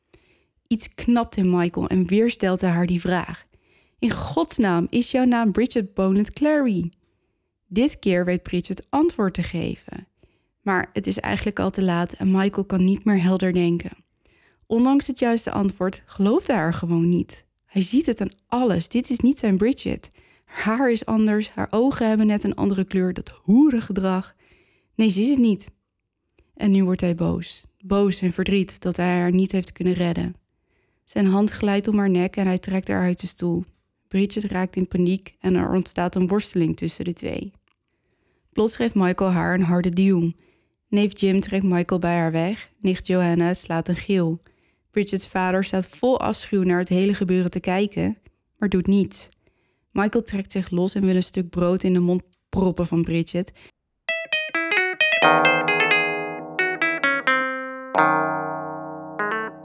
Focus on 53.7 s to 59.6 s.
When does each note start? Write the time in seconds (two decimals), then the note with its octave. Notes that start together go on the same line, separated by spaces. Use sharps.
54.09 E5
54.33 D#5
54.55 E4
54.72 G#4
54.77 F#4
55.01 D#5
55.12 E5
55.22 E2 D#3 D#5
55.45 C5
55.68 G#4
55.80 A4
55.91 G#4
56.59 F#4
56.82 E4
57.04 C#4
57.27 C4
57.95 F#2 D#3
59.19 G#3
59.31 A3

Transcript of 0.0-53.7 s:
Iets knapt in Michael en weer stelt hij haar die vraag. In godsnaam is jouw naam Bridget Bonnet Clary? Dit keer weet Bridget antwoord te geven. Maar het is eigenlijk al te laat en Michael kan niet meer helder denken. Ondanks het juiste antwoord gelooft hij haar gewoon niet. Hij ziet het aan alles. Dit is niet zijn Bridget. Haar is anders, haar ogen hebben net een andere kleur, dat hoerengedrag. Nee, ze is het niet. En nu wordt hij boos. Boos en verdriet dat hij haar niet heeft kunnen redden. Zijn hand glijdt om haar nek en hij trekt haar uit de stoel. Bridget raakt in paniek en er ontstaat een worsteling tussen de twee. Plots geeft Michael haar een harde duw. Neef Jim trekt Michael bij haar weg. Nicht Johanna slaat een gil. Bridget's vader staat vol afschuw naar het hele gebeuren te kijken, maar doet niets. Michael trekt zich los en wil een stuk brood in de mond proppen van Bridget,